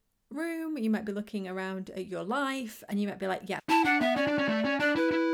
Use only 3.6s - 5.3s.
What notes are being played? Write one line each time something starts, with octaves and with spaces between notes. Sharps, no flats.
E4 A5
D4 F#5
B3 E5
C#4 D5
D4
C#4
A3
C#4
D4 D5
E4 B4
E4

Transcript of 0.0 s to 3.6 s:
room, you might be looking around at your life, and you might be like, yeah,